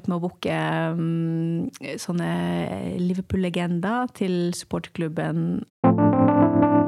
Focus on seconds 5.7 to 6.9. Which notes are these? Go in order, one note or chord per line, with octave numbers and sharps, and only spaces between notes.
A2 F3 A3 C4
D4
C4
D4
E4
D4